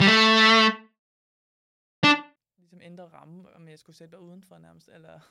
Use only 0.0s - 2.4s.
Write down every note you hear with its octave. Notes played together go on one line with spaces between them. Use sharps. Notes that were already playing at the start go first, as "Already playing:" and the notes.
G3
A3
D4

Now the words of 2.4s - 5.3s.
ligesom ændre ramme, om jeg skulle sætte mig udenfor nærmest, eller Ja.